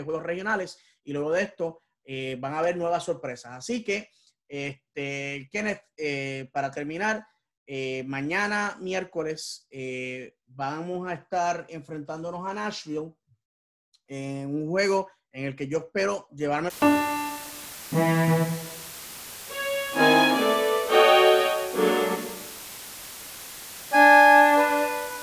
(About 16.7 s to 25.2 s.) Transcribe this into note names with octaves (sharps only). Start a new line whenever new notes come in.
D4
E3
C#5
D#3 C4 E4 G#5
A3 A4 B4 D5
F#4 A4 C#5 D#5 G5
F#3 G#3 A#3 D4 A4
D4 G#5
B4